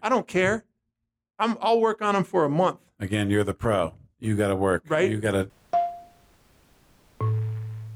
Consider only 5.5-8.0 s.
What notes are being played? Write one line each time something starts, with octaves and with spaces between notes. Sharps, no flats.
F5
A2